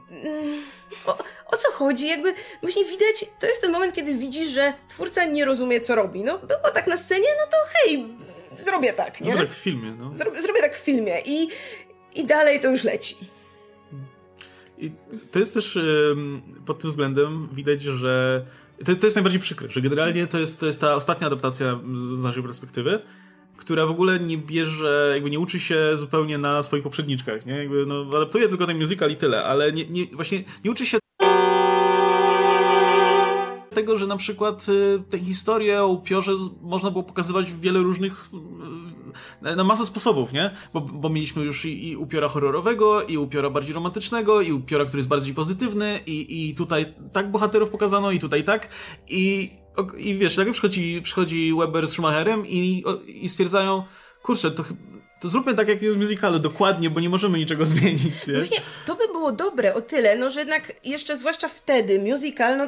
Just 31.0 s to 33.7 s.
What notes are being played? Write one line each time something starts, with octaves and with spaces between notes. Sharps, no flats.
F#3 B3 G4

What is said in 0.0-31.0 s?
mm, O, o co chodzi? Jakby właśnie widać, to jest ten moment, kiedy widzisz, że twórca nie rozumie, co robi. No, było tak na scenie, no to hej, zrobię tak, nie? No tak w filmie, no. Zro, zrobię tak w filmie i, i dalej to już leci. I to jest też pod tym względem widać, że to, to jest najbardziej przykre, że generalnie to jest, to jest ta ostatnia adaptacja z naszej perspektywy, która w ogóle nie bierze, jakby nie uczy się zupełnie na swoich poprzedniczkach, nie? Jakby, no, adaptuje tylko ten musical i tyle, ale nie, nie, właśnie nie uczy się